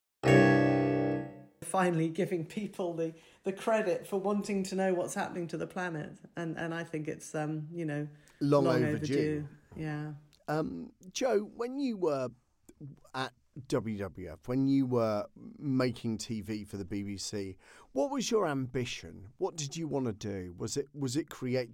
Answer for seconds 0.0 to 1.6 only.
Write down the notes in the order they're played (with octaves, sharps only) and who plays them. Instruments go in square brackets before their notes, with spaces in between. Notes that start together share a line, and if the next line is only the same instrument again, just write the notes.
[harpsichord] C2 G2 C#5